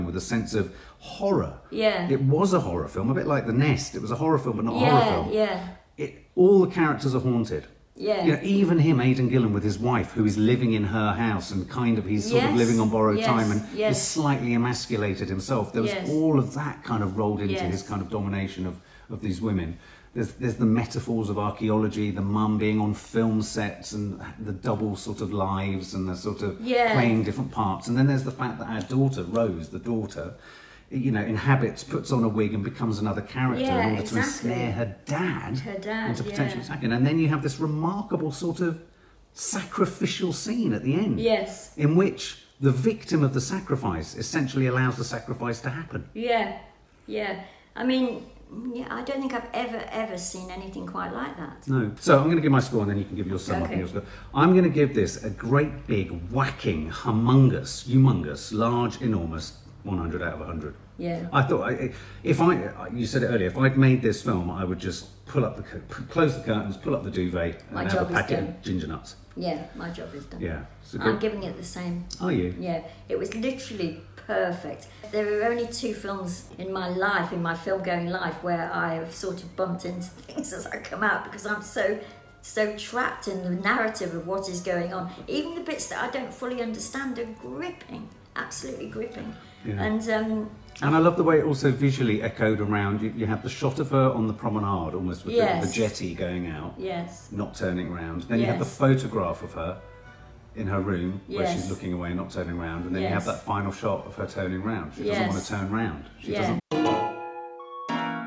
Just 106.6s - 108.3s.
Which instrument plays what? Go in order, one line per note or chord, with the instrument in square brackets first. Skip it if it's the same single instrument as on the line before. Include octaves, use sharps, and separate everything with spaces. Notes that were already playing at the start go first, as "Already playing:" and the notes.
[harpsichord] D#3 [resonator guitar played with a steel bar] F4 B4
[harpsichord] A2 E4 E5 [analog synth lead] G#5
[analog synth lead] C#6
[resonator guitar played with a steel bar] E3 A#3 C#4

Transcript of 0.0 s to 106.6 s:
with a sense of horror. Yeah. It was a horror film, a bit like The Nest. It was a horror film, but not a horror film. yeah. It, all the characters are haunted. Yeah. You know, even him, Aidan Gillen, with his wife, who is living in her house and kind of he's sort of living on borrowed yes, time and yes. is slightly emasculated himself. There was Yes. all of that kind of rolled into Yes. his kind of domination of, of these women. There's, there's the metaphors of archaeology, the mum being on film sets and the double sort of lives and the sort of Yeah. playing different parts. And then there's the fact that our daughter, Rose, the daughter, you know, inhabits, puts on a wig and becomes another character Yeah, in order exactly. to ensnare her dad, Her dad, into potentially yeah. attacking. And then you have this remarkable sort of sacrificial scene at the end, Yes. in which the victim of the sacrifice essentially allows the sacrifice to happen. Yeah. Yeah. I mean, yeah, I don't think I've ever, ever seen anything quite like that. No. So I'm going to give my score and then you can give your sum up Okay. and your score. I'm going to give this a great big whacking, humongous, humongous, large, enormous 100 out of 100. Yeah. I thought I- if I, you said it earlier, if I'd made this film, I would just pull up the, close the curtains, pull up the duvet, and My have job a packet of ginger nuts. Yeah, my job is done. Yeah. So I'm giving it the same. Are you? Yeah, it was literally perfect. There are only two films in my life, in my film going life, where I have sort of bumped into things as I come out because I'm so so trapped in the narrative of what is going on. Even the bits that I don't fully understand are gripping, absolutely gripping. Yeah. And um, And I love the way it also visually echoed around. You, you have the shot of her on the promenade, almost with the, Yes. the jetty going out, yes, not turning around. Then you have the photograph of her in her room where she's looking away, not turning around. And then you have that final shot of her turning round. She doesn't want to turn round. She Yeah. doesn't